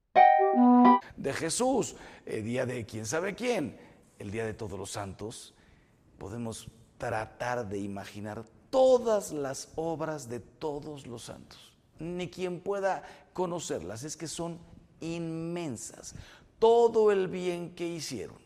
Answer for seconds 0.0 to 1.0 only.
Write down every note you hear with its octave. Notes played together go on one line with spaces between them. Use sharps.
D#5 F#5 G5
G4
B3
G4 B5